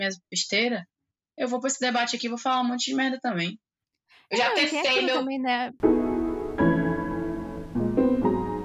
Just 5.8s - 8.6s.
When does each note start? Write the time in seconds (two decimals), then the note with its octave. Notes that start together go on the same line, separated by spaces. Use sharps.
5.83 B3 D#4 E4 F#4 G#4 A4
6.58 F1 E3 A3 C#4 B5 G#6
7.75 A#2 G#3
7.97 B3 C4
8.22 G#2 F#3 G#4 A#5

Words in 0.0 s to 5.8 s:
minhas besteiras. Eu vou pra esse debate aqui e vou falar um monte de merda também. Eu já Não, testei meu, também, né?